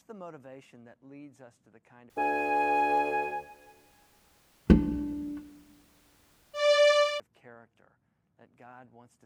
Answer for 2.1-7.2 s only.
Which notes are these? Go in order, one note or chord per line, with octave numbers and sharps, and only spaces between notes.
D2 G#5
D4
D5